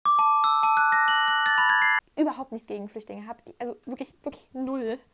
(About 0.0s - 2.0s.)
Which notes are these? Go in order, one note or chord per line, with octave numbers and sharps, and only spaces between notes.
D6
A5
E6
A5
F#6
A#6
F#7
F#6
A6
B5
G#6
C7